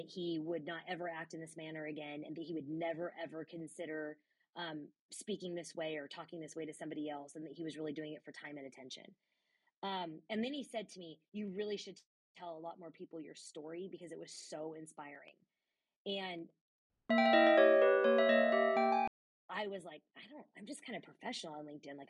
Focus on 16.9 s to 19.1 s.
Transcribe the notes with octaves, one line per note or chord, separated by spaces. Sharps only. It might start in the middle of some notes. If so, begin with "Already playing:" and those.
A#3 E5
G5
E5
E4 D#5
D#5
G4 C#5
G4 B4
A#3 C#5
E5
A#3 D#5
G4 E5
A#3 G5
G#5